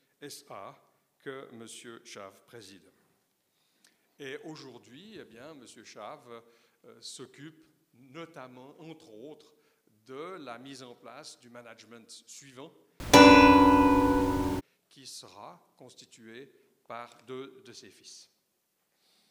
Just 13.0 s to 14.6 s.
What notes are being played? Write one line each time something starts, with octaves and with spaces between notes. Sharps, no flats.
F#2 D4 B4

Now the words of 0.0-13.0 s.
SA que M. Chave préside. Et aujourd'hui, eh bien, M. Chave s'occupe notamment, entre autres, de la mise en place du management suivant